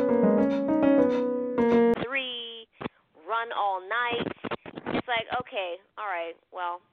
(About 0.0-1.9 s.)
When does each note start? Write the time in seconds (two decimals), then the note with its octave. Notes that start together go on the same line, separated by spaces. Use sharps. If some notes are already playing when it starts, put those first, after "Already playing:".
Already playing: B3 C#4
0.09 A#3
0.23 G#3
0.38 C#4
0.68 D#4
0.83 C#4
0.98 B3
1.58 A#3
1.72 A#3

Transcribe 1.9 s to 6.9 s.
3 run all night it's like okay all right well